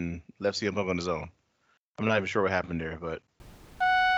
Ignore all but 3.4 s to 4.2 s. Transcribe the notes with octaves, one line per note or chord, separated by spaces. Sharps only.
F#5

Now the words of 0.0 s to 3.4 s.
and left CM Punk on his own? I'm not even sure what happened there, but